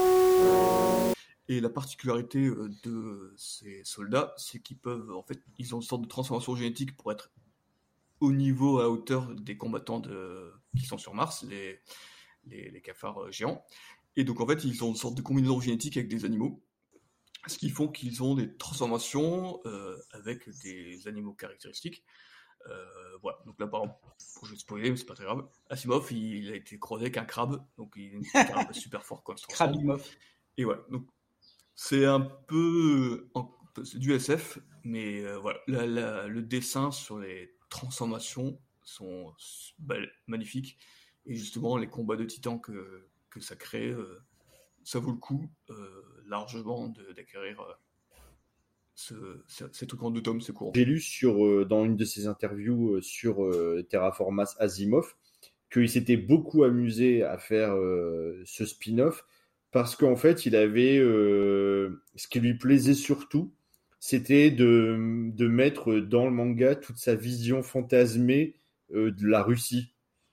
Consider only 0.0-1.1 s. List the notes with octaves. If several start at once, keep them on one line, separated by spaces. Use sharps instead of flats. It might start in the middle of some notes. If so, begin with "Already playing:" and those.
Already playing: F#4
A#1 A#2 F#3